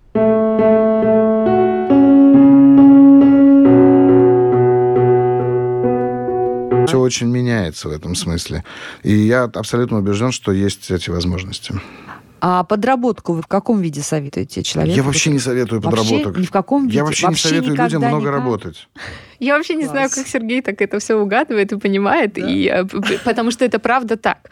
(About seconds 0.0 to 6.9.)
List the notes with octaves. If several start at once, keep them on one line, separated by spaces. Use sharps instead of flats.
A3
A3
A3
F#4
C#4
C#3
C#4
C#4
B2
B2
B2
B2
B2
B3
F#4
B2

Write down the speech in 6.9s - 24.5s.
все очень меняется в этом смысле. И я абсолютно убежден, что есть эти возможности. А подработку вы в каком виде советуете человеку? Я вообще не советую Вообще подработок. ни в каком виде? Я вообще, не советую никогда людям много никак? работать. Я вообще не знаю, Класс. как Сергей так это все угадывает и понимает, и, э, потому что это правда так.